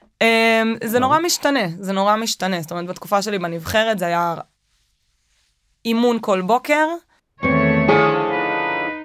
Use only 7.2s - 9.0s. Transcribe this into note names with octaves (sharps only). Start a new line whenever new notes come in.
E2 D#3 A3 C4 C#5 C#6
D3 F3 C#4 E4 G#4
D#4 B4